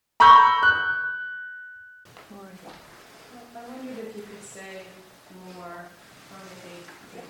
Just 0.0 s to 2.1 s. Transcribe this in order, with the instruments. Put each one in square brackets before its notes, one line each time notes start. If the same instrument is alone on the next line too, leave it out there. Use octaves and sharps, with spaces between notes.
[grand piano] A#5 B5 C#6 E6 G6
F#6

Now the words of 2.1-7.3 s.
I wondered if you could say more, or maybe if